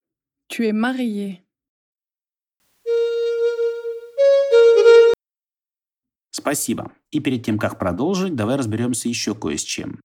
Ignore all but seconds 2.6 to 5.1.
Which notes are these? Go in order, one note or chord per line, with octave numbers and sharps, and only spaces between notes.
A#4
C#5
A#4
G#4
A#4